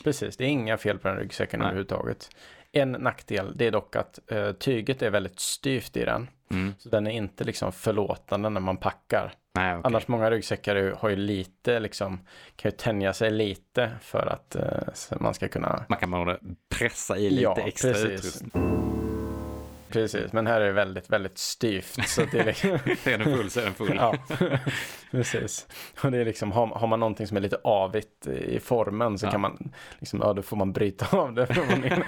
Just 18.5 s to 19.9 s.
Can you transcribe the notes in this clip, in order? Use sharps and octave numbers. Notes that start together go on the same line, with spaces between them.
F#1 D2 A2 C3 A4 E7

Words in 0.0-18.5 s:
Precis, det är inga fel på den ryggsäcken Nej. överhuvudtaget. En nackdel, det är dock att eh, tyget är väldigt styvt i den. Mm. Så den är inte liksom förlåtande när man packar. Nej, okay. Annars många ryggsäckar har ju lite liksom, kan ju tänja sig lite för att uh, man ska kunna... Man kan bara pressa i lite ja, extra precis, utrustning.